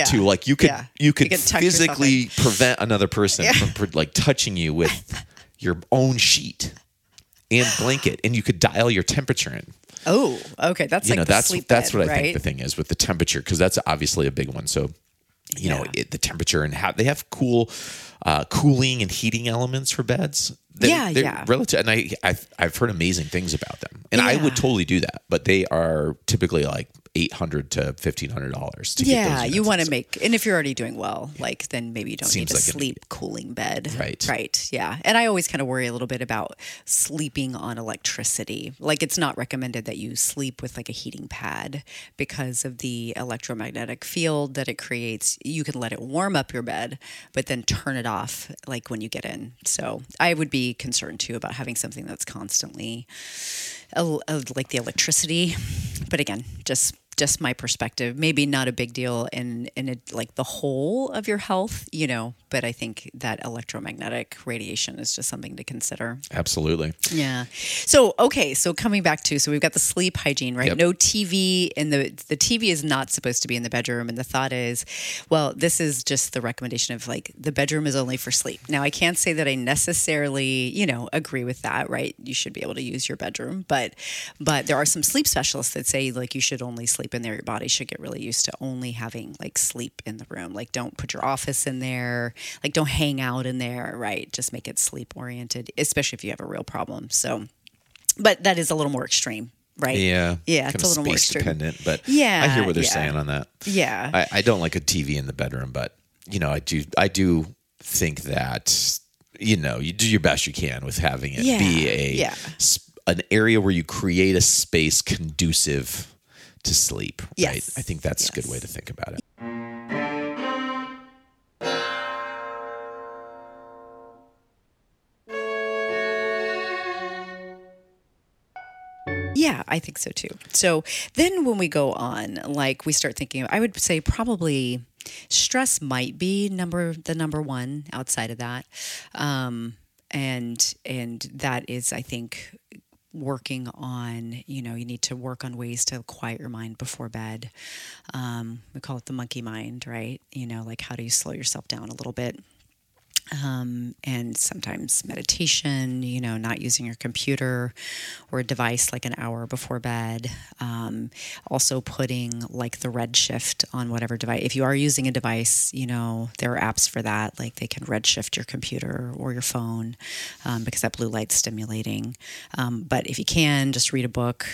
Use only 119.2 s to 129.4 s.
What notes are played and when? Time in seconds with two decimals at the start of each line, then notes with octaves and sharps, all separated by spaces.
119.41 A#2
119.92 D3
120.35 C4
121.61 A#2 A#3 C4
125.30 A3 C#5
125.90 F#4
126.98 F#3
128.56 F#5
129.06 F#2 D3 F#4 C#5 A6 C#7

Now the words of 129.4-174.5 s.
Yeah, I think so too. So then when we go on, like we start thinking, I would say probably stress might be number the number one outside of that, um, and and that is I think working on you know you need to work on ways to quiet your mind before bed um, we call it the monkey mind right you know like how do you slow yourself down a little bit um, and sometimes meditation, you know, not using your computer or a device like an hour before bed. Um, also, putting like the red shift on whatever device. If you are using a device, you know, there are apps for that. Like they can red shift your computer or your phone um, because that blue light's stimulating. Um, but if you can, just read a book.